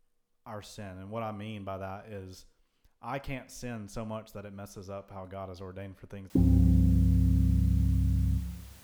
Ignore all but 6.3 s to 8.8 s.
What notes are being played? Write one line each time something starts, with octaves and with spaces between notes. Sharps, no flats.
C2 G2 F3 C4